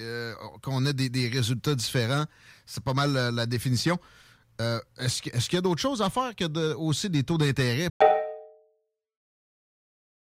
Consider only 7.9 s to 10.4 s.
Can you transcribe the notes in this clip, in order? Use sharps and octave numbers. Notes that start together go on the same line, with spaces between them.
A4 D#5 F#5 G5